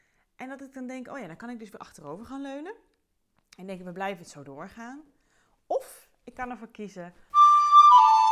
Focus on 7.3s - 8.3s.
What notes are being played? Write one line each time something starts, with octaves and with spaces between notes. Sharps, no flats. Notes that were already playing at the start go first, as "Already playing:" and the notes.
D6
B5
A5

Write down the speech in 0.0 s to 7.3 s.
En dat ik dan denk: oh ja, dan kan ik dus weer achterover gaan leunen. En denk: we blijven het zo doorgaan. Of ik kan ervoor kiezen